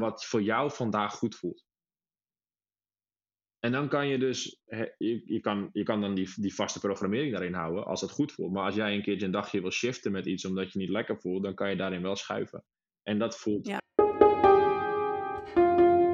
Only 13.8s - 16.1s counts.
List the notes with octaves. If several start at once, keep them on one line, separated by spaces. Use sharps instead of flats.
G#4
G#4
G4
F4
F4